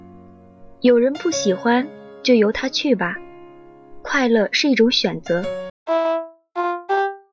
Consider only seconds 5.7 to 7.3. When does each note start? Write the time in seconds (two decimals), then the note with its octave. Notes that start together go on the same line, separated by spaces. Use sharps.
5.88 E4
6.56 F4
6.90 G4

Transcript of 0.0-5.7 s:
有人不喜欢，就由他去吧。快乐是一种选择，